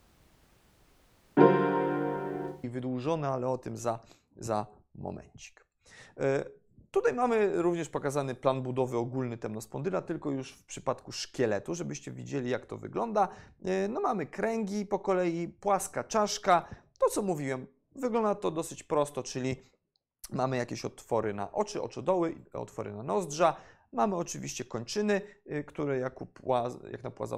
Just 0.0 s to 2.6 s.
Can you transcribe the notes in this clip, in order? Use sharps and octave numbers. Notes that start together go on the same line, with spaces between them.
D3 F#3 G3 F4 A#4 C5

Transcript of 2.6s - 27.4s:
i wydłużone, ale o tym za, za momencik. E, tutaj mamy również pokazany plan budowy ogólny temnospondyla, tylko już w przypadku szkieletu, żebyście widzieli, jak to wygląda. E, no mamy kręgi po kolei, płaska czaszka. To, co mówiłem, wygląda to dosyć prosto, czyli Mamy jakieś otwory na oczy, oczodoły, otwory na nozdrza. Mamy oczywiście kończyny, y, które jak, jak na płaza